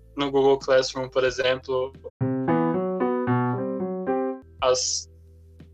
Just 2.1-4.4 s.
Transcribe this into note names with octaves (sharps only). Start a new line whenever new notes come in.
C3
E3 B3
F#3
B3 F#4
B2
G3 C4
F#3
C4 G4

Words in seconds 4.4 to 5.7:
as